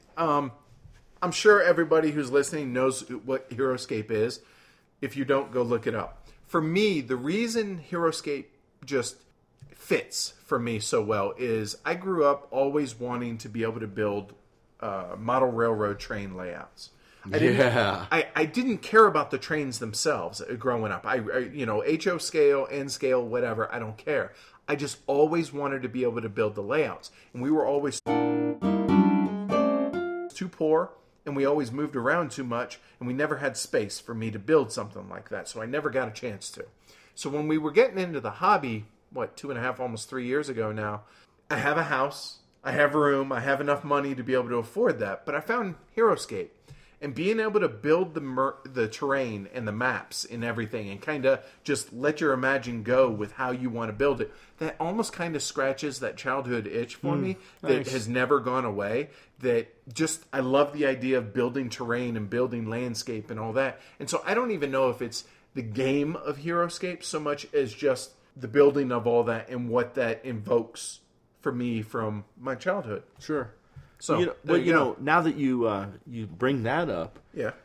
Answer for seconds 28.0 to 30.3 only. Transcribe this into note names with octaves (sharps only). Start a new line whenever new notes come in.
A#2 D4 E4 F#5
G3 A#3 D#4 E4
F#3 G3 C#4 D4 E4 F#4
G#3
A3 C4 C#4 G4 C5 D5
F4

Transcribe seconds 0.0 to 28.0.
um, I'm sure everybody who's listening knows what HeroScape is. If you don't, go look it up. For me, the reason HeroScape just fits for me so well is I grew up always wanting to be able to build uh, model railroad train layouts. I didn't, Yeah. I, I didn't care about the trains themselves uh, growing up. I, I you know HO scale, N scale, whatever. I don't care. I just always wanted to be able to build the layouts, and we were always